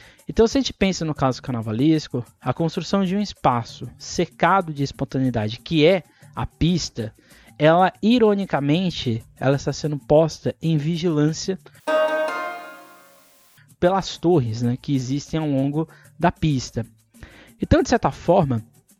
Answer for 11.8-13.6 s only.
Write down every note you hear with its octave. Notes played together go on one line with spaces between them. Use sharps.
C3 F#3 C#4 D#4
D#4
F4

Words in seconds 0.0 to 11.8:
Então, se a gente pensa no caso carnavalesco, a construção de um espaço cercado de espontaneidade, que é a pista, ela ironicamente ela está sendo posta em vigilância